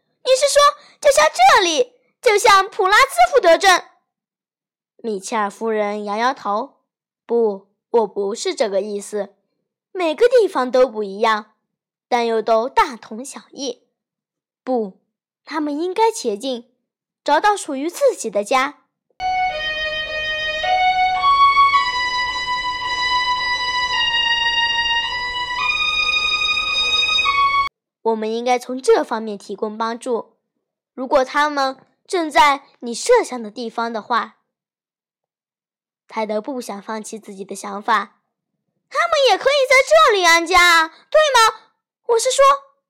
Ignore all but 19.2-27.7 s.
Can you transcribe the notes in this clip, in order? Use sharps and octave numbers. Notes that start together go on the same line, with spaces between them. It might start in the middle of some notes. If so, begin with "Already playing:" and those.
Already playing: F#5
D#5
D#5
F#5
C#6
B5
B5
B5
B5
A#5
B5
D#6
D#6
C#6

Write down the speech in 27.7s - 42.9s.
我们应该从这方面提供帮助。如果他们……正在你设想的地方的话，泰德不想放弃自己的想法。他们也可以在这里安家，对吗？我是说，